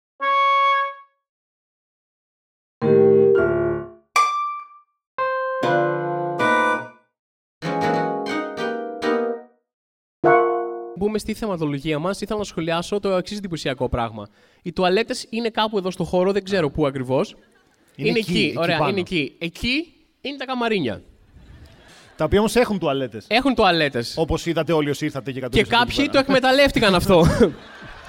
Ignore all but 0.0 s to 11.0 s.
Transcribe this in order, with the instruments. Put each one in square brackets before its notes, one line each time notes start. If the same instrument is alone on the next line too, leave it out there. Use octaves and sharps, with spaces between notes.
[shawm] C#5
[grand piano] A2 D#3 [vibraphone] G4 A#4
[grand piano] D1 F6 [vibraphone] F4 E5
[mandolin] D6
[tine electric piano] C5
[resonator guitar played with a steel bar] D3 F4 B4 [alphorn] F3
[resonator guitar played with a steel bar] A#2 A3 D#4 [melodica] B4 D6
[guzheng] E3 F3 G#3 C#4
E3 F#3 G#3 A#3
G#3 F#4
D#4 F#5 G5 C6
A#3 G4 B4 G5
A#3 B3 D#4 E4 G4 A#4
[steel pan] F4 A#4 E5 F#5 A5 C#6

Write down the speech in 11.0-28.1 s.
μπούμε στη θεματολογία μας, ήθελα να σχολιάσω το εξής εντυπωσιακό πράγμα. Οι τουαλέτες είναι κάπου εδώ στο χώρο, δεν ξέρω πού ακριβώς. Είναι, είναι, εκεί, εκεί ωραία, είναι εκεί. Εκεί είναι τα καμαρίνια. Τα οποία όμως έχουν τουαλέτες. Έχουν τουαλέτες. Όπως είδατε όλοι όσοι ήρθατε και Και κάποιοι το εκμεταλλεύτηκαν αυτό.